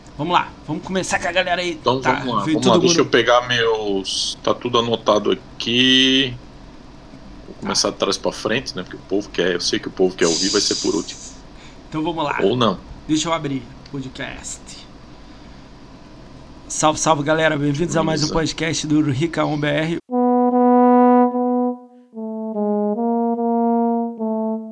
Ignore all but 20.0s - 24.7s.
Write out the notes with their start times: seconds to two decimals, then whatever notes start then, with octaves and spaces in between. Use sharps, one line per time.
20.12 B3
20.52 B3
21.33 B3
22.15 A3
22.55 G#3
22.96 A#3
23.37 A#3
24.18 A3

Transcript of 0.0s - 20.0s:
Vamos lá, vamos começar com a galera aí. Então Tá, vamos lá, vamos lá. Deixa eu pegar meus. Tá tudo anotado aqui. Vou começar de trás pra frente, né? Porque o povo quer. Eu sei que o povo quer ouvir, vai ser por último. Então vamos lá. Ou não. Deixa eu abrir podcast. Salve, salve galera, bem-vindos a mais um podcast do Rica 1BR.